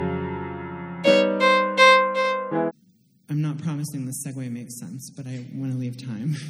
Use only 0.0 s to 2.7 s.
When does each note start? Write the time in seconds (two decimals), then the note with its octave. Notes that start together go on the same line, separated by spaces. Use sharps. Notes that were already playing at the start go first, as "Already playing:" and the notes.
Already playing: F2 C#3 F#3
1.04 G3 B3 D#4 C#5
1.41 C5
1.78 C5
2.15 C5
2.51 E3 G#3 B3 E4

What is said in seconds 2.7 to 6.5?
I'm not promising the segue makes sense, but I want to leave time